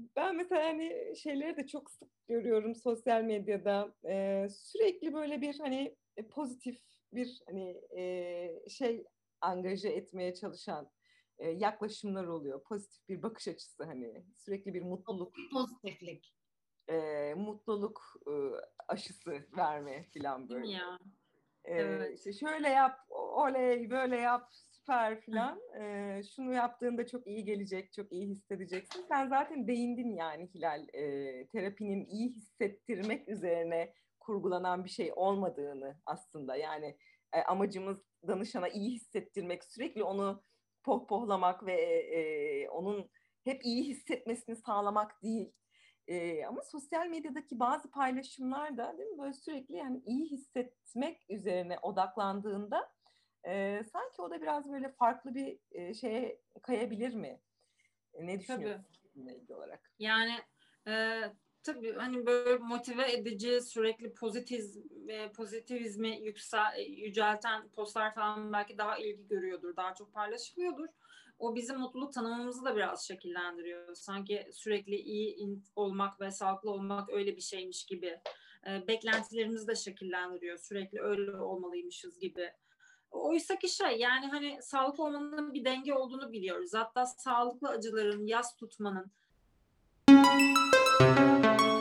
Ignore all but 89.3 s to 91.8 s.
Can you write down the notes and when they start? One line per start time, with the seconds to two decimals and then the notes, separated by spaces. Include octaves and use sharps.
90.08 C#4
90.24 B5
90.39 E7
90.56 E6
90.73 C5
90.86 E6
91.00 C3
91.17 C#4
91.43 A3
91.59 C#6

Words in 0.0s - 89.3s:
ben mesela hani şeyleri de çok sık görüyorum sosyal medyada. Ee, sürekli böyle bir hani pozitif bir hani e, şey angaje etmeye çalışan e, yaklaşımlar oluyor. Pozitif bir bakış açısı hani sürekli bir mutluluk. Pozitiflik. E, mutluluk e, aşısı verme falan böyle. ya? E, evet. işte şöyle yap, oley, böyle yap, süper falan. E, şunu yaptığında çok iyi gelecek, çok iyi hissedeceksin. Sen zaten değindin yani Hilal. E, terapinin iyi hissettirmek üzerine kurgulanan bir şey olmadığını aslında. Yani e, amacımız danışana iyi hissettirmek, sürekli onu pohpohlamak ve e, onun hep iyi hissetmesini sağlamak değil. E, ama sosyal medyadaki bazı paylaşımlar da değil mi böyle sürekli yani iyi hissetmek üzerine odaklandığında e, sanki o da biraz böyle farklı bir e, şeye kayabilir mi? E, ne düşünüyorsun bununla ilgili olarak? Yani e, tabii hani böyle motive edici, sürekli pozitiv e, pozitivizmi yüksel, yücelten postlar falan belki daha ilgi görüyordur, daha çok paylaşılıyordur. O bizim mutluluk tanımımızı da biraz şekillendiriyor. Sanki sürekli iyi olmak ve sağlıklı olmak öyle bir şeymiş gibi. E, beklentilerimizi de şekillendiriyor. Sürekli öyle olmalıymışız gibi. Oysa ki şey yani hani sağlıklı olmanın bir denge olduğunu biliyoruz. Hatta sağlıklı acıların, yas tutmanın,